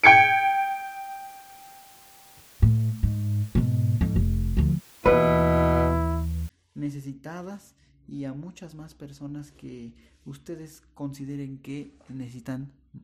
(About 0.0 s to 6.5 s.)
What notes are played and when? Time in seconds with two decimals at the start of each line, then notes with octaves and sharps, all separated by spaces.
0.04 G5 G#6 C#7 D7
2.62 A2
3.03 G#2
3.55 G#2 B2
4.01 F2 G#2
4.16 F1
4.57 D2 F3
5.06 D#2 B2 E3 E4 B4